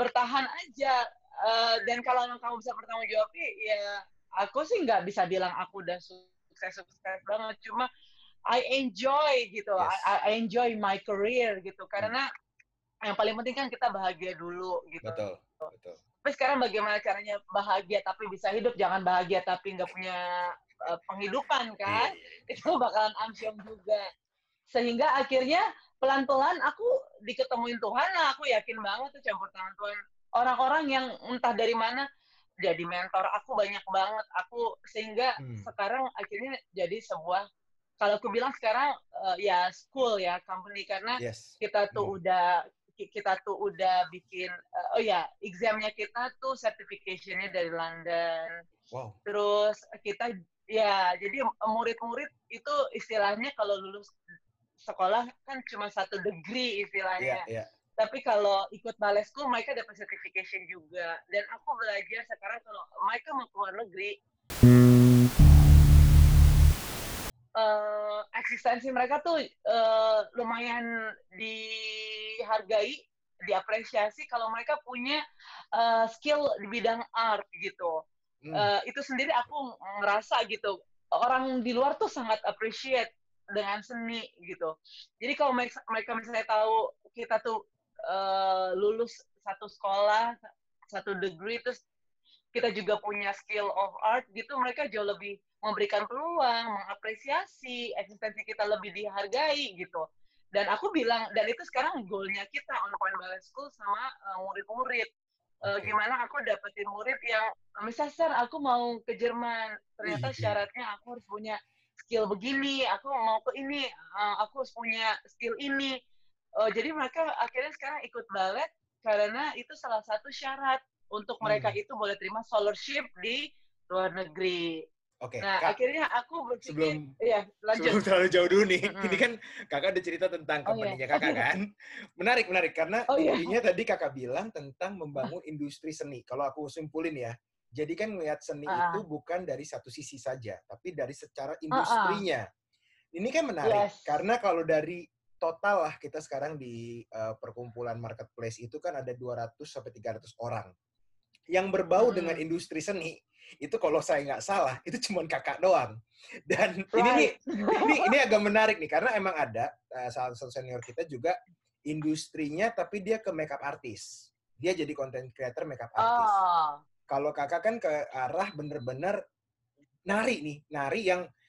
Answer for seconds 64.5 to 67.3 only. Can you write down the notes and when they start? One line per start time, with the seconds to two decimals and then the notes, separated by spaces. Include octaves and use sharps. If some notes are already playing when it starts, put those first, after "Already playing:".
64.63 B2
65.39 D#1 D2